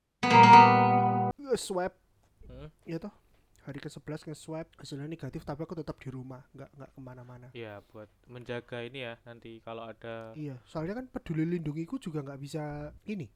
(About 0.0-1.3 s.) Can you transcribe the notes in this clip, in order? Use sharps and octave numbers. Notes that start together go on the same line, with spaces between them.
B3
A#2 G3 A#3
A#3
B3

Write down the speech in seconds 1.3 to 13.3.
nge-swab Hmm? ya toh hari ke 11 nge-swab hasilnya negatif tapi aku tetap di rumah nggak nggak ke mana-mana Iya, buat menjaga ini ya nanti kalau ada iya soalnya kan peduli lindungiku juga nggak bisa ini